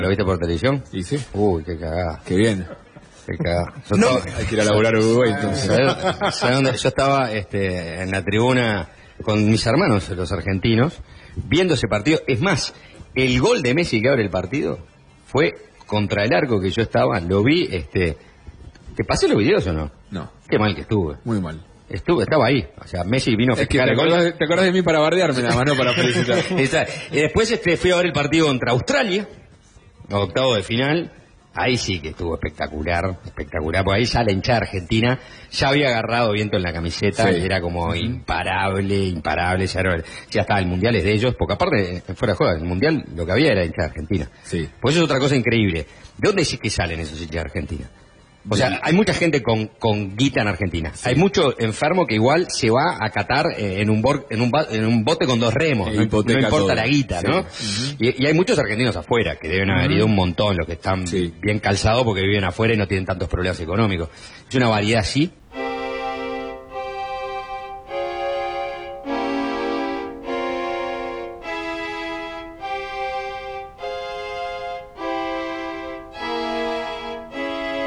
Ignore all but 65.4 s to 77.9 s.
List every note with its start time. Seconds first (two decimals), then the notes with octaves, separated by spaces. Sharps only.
65.52 C4 G4 A#4 E5
66.70 G4 C5 G5
67.87 F4 G#4 C#5 G5
69.06 A#3 C#4 E4 G4
70.23 C4 F4 A#4 C#5
71.42 E4 G#4 E5 G#5
72.60 G4 C5 G5
73.78 G#4 C5 F5
74.96 E4 G4 C5
76.15 A#3 E4 G#4 E5 G#5
77.32 C#4 E4 G#4 E5